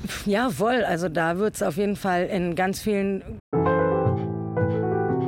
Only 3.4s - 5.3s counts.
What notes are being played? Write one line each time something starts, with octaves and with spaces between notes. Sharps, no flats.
F#2 E3 A4
C5
B4
G4
A2 E3
A2 E3 B4
A4
F#4
G4
C3 E3 F#4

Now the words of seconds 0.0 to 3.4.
Ja, voll. Also da wird es auf jeden Fall in ganz vielen